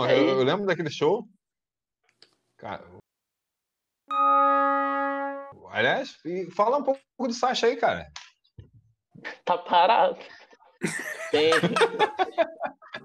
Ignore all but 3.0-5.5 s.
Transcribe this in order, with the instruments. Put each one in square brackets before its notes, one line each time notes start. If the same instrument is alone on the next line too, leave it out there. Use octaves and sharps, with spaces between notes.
[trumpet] C#4 [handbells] D#6